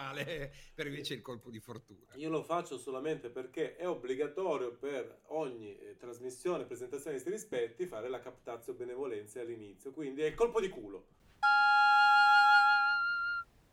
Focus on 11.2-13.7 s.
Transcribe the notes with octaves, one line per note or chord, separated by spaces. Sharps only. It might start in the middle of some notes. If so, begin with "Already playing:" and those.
G#5 F6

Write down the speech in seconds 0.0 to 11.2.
male, per invece il colpo di fortuna. Io lo faccio solamente perché è obbligatorio per ogni eh, trasmissione, presentazione di questi rispetti fare la captazio benevolenza all'inizio, quindi è il colpo di culo.